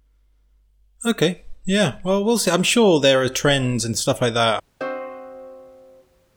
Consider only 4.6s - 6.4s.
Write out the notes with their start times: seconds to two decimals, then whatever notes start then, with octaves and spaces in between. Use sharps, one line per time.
4.81 C4 F#4 C5 D#5